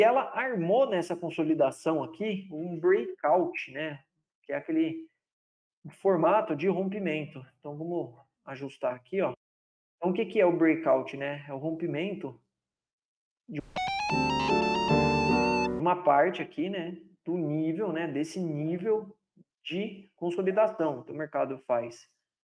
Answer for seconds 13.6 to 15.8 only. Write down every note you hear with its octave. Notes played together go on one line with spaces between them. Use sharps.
F#5
G5
G#5
D2 D3 G3 C4 A5
A#5
G#5
F#3 A3 D4 F4 A4 A5
A5
A#5
D#2 D3 G3 A#3 D4 A5
F#3 B3 D4 F#4 A#4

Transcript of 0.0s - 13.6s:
ela armou nessa consolidação aqui um breakout, né? Que é aquele formato de rompimento. Então vamos ajustar aqui, ó. Então o que que é o breakout, né? É o rompimento de